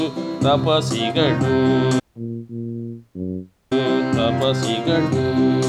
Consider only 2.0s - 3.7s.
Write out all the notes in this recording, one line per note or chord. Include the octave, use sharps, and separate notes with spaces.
A#2
A#2
F#2